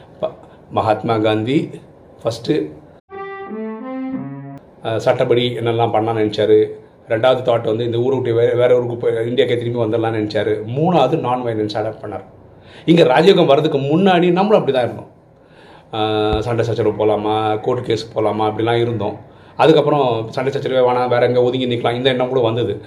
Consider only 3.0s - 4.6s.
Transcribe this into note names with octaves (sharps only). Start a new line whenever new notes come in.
G4
A3
C4
C#3